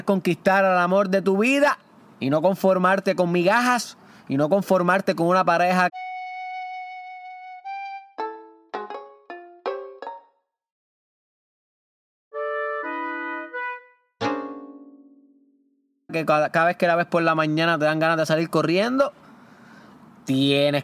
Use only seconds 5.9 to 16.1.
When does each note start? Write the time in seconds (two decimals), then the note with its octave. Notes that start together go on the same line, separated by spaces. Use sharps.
5.93 F#5
7.64 G5
8.18 E4 A4
8.74 G#3 F#4
8.90 G#4 C#5
9.30 F4
9.66 G4 C5 C#5
10.02 C#5 A#5
12.34 A4 D5
12.83 D4 E4 B4 D#5
13.53 B4
14.21 A#3 C#4 D4 F#4 G#4 C5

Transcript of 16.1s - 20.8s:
que cada vez que la ves por la mañana te dan ganas de salir corriendo, tienes